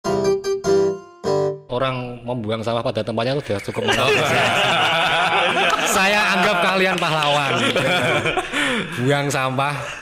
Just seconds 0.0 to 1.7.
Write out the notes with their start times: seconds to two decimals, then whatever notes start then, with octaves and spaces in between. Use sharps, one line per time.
0.05 E2 C3 G3 F4 F5
0.24 G4 G5
0.44 G4 G5
0.64 G2 E3 G3 F4 F5
1.24 G2 D3 G3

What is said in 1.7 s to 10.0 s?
orang membuang sampah pada tempatnya itu sudah cukup mengapresiasi. saya anggap kalian pahlawan. Buang sampah